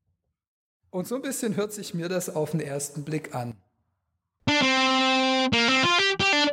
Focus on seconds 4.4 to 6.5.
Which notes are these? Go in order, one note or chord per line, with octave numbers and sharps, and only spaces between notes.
D4
C4
A#3
C4
F4
G4
G4
D4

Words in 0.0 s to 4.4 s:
Und so ein bisschen hört sich mir das auf den ersten Blick an.